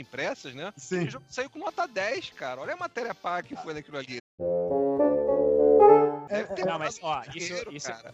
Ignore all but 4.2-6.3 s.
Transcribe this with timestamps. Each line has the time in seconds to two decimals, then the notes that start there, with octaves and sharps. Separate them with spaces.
4.39 F2
4.69 C#3
4.98 D2 D4
5.28 D2 C#4
5.58 D3
5.80 G#4
5.87 D3 A4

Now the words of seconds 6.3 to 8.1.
Deve ter não, mas ó, isso, isso, cara.